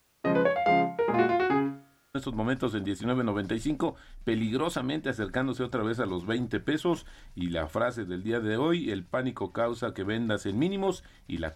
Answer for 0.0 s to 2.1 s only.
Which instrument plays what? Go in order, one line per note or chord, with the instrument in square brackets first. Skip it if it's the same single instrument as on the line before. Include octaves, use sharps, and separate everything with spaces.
[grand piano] C#3 F3 G#3 D#5
B4
C#5
F5
C#3 F3 G#3 F5
A#4
A#2 G#3 G#4
F4
F#4
F4
F#4
C#3 G#4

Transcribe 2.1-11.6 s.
estos momentos en 19.95, peligrosamente acercándose otra vez a los 20 pesos. Y la frase del día de hoy, el pánico causa que vendas en mínimos y la